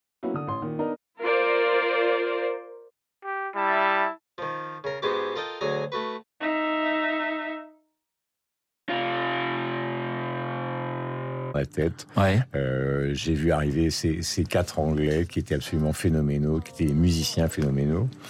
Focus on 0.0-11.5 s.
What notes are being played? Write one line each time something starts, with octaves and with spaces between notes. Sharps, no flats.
F#3 A#3 B3 C#4 E4 F#4
D3 D#6
A1 C6
A#2 D#3
B3 D4 D#4 A#4
F4 A#4 C5 D5
G4
G3 E4 E5 A5
D#3 F3
C#3 A#4
G#2 G#3 B3 F#4 G4 D6
F4 A4 A#4 D#5 G5
D2 F#3 G#4 G#5 A#5
A3 F#4 B4
D#4 E5
C3 F4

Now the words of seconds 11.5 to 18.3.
la tête. Ouais. Euh, j'ai vu arriver ces, ces quatre Anglais qui étaient absolument phénoménaux, qui étaient des musiciens phénoménaux.